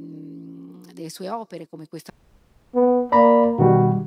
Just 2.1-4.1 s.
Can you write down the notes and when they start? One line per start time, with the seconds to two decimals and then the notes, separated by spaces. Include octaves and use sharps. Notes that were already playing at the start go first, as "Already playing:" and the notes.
2.75 B3
3.12 A#3 D5 A#5 B5
3.59 B2 D#3 G3 F#4